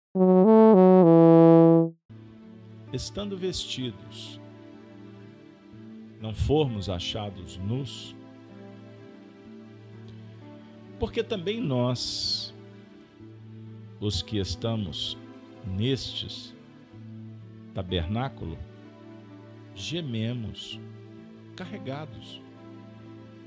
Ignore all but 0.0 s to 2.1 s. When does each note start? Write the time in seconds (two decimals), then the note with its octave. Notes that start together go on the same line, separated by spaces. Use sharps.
0.16 F#3
0.45 A3
0.74 F#3
1.03 E3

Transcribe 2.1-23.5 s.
estando vestidos, não formos achados nus, porque também nós, os que estamos nestes tabernáculo, gememos carregados.